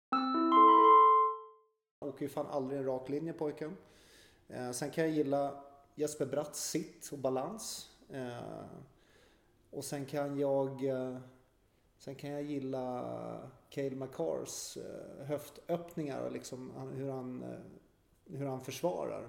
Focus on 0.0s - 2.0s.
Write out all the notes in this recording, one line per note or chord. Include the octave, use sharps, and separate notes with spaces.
C4 E6
E4
C6
A4
B5
A4
C6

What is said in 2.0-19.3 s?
åker ju fan aldrig en rak linje pojken. Eh, sen kan jag gilla Jesper Bratts sitt och balans. Eh, och sen kan jag... Eh, Sen kan jag gilla Cale McCars eh, höftöppningar och liksom hur han, hur han försvarar.